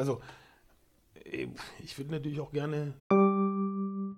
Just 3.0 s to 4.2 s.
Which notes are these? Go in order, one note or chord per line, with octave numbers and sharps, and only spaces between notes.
G3 D6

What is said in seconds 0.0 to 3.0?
also ich würde natürlich auch gerne